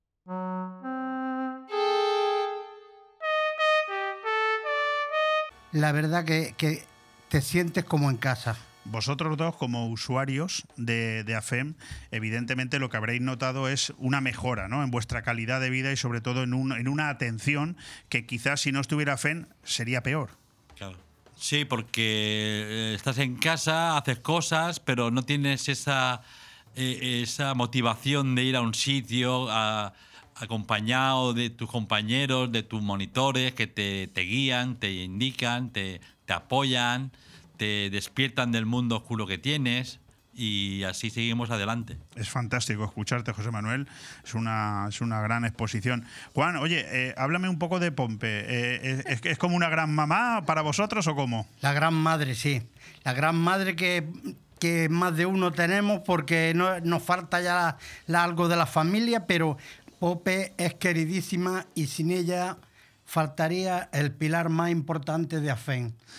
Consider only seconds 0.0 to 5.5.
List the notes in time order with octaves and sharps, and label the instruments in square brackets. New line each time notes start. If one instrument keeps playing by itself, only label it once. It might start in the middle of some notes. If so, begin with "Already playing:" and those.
[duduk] F#3
C4
[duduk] G#4 [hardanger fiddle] A4 G5
[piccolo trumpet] D#5
D#5
G4
A4
D5
D#5